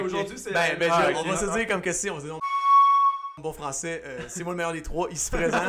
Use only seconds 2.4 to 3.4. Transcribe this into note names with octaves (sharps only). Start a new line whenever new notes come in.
C#6